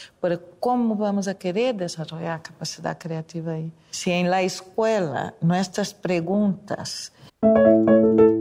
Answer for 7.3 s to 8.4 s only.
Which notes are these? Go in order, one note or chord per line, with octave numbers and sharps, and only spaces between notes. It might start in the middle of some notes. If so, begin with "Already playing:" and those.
A3 E5
C#5
A2 E5
A3 C#5
A4
A2
A4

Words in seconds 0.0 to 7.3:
pero ¿cómo vamos a querer desarrollar capacidad creativa ahí? Si en la escuela nuestras preguntas